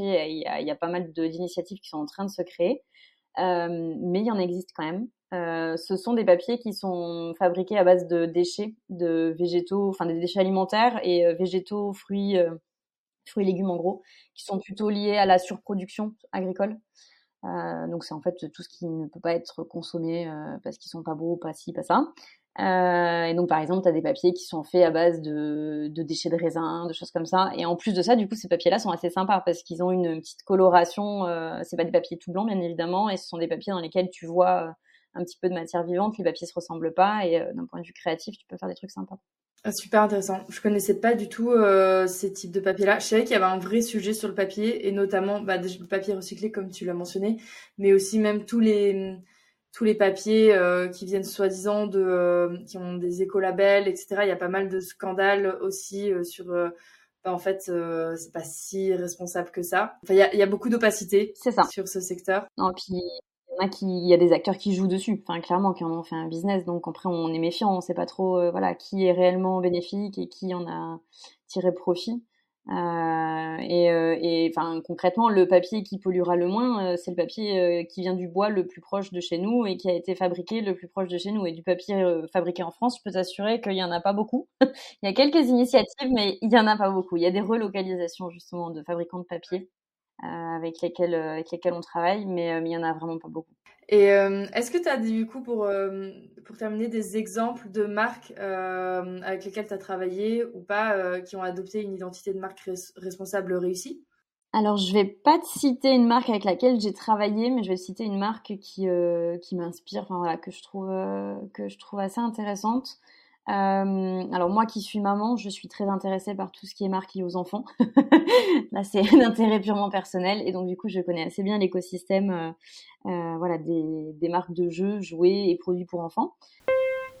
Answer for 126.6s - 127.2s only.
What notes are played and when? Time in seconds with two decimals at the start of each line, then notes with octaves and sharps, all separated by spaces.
126.68 C5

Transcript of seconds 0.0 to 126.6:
Il y a, il y a pas mal d'initiatives qui sont en train de se créer, euh, mais il y en existe quand même. Euh, ce sont des papiers qui sont fabriqués à base de déchets, de végétaux, enfin des déchets alimentaires et euh, végétaux, fruits, fruits et légumes en gros, qui sont plutôt liés à la surproduction agricole. Euh, donc c'est en fait tout ce qui ne peut pas être consommé euh, parce qu'ils sont pas beaux, pas ci, pas ça. Euh, et donc par exemple, tu des papiers qui sont faits à base de, déchets de raisin, de choses comme ça. Et en plus de ça, du coup, ces papiers-là sont assez sympas parce qu'ils ont une petite coloration. Euh, c'est pas des papiers tout blancs, bien évidemment, et ce sont des papiers dans lesquels tu vois un petit peu de matière vivante. Les papiers se ressemblent pas, et d'un point de vue créatif, tu peux faire des trucs sympas. Ah, super intéressant. Je connaissais pas du tout euh, ces types de papiers-là. Je savais qu'il y avait un vrai sujet sur le papier et notamment bah, le papier recyclé comme tu l'as mentionné, mais aussi même tous les tous les papiers euh, qui viennent soi-disant de euh, qui ont des écolabels, etc. Il y a pas mal de scandales aussi euh, sur bah, en fait c'est pas si responsable que ça. Enfin il y a, y a beaucoup d'opacité sur ce secteur. Non, puis qui, il y a des acteurs qui jouent dessus, enfin clairement qui en ont fait un business. Donc après on est méfiant, on sait pas trop euh, voilà qui est réellement bénéfique et qui en a tiré profit. Euh, et, euh, et enfin concrètement le papier qui polluera le moins, euh, c'est le papier qui vient du bois le plus proche de chez nous et qui a été fabriqué le plus proche de chez nous. Et du papier fabriqué en France, je peux t'assurer qu'il y en a pas beaucoup. il y a quelques initiatives, mais il y en a pas beaucoup. Il y a des relocalisations justement de fabricants de papier. Euh, avec lesquels euh, avec lesquels on travaille, mais euh, il y en a vraiment pas beaucoup. Et est-ce que tu as du coup pour pour terminer des exemples de marques avec lesquelles tu as travaillé ou pas qui ont adopté une identité de marque responsable réussie? Alors, je vais pas te citer une marque avec laquelle j'ai travaillé, mais je vais citer une marque qui qui m'inspire, enfin voilà, que je trouve que je trouve assez intéressante. Euh, alors moi qui suis maman, je suis très intéressée par tout ce qui est marque aux enfants. Là, c'est un intérêt purement personnel et donc du coup, je connais assez bien l'écosystème, euh, euh, voilà, des, marques de jeux, jouets et produits pour enfants.